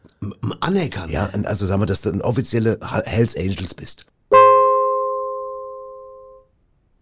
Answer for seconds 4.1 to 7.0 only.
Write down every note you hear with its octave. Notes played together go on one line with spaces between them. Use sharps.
G#4 C5 C6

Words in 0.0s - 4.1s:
Anerkannt. Ja, also sagen wir, dass du ein offizielle Ha- Hells Angels bist.